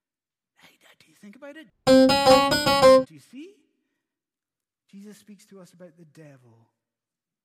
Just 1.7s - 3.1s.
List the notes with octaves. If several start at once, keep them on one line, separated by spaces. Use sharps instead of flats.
C4
C#4
C4
C#4
D4
C#4
C4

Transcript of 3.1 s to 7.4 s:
Do you see? Jesus speaks to us about the devil.